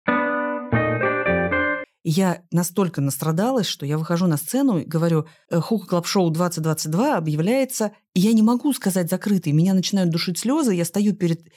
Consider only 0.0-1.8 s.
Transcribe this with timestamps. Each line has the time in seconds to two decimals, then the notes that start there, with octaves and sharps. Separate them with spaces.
0.08 B3 D4
0.72 A#2 A3 D#4 D#5
1.01 D4 G4 C5
1.26 F2 F3 G4 D5
1.51 D4 C5